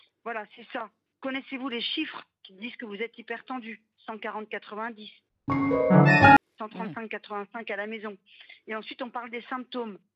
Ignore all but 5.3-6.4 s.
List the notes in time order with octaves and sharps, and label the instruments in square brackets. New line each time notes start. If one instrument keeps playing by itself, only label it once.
[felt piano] C#3 C#6 C7
B4 C5 D#5
[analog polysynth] D3 E3 F#3
A5 A#6 D#7
[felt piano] D2 A#2 D3 [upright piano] C#4 G#5 F6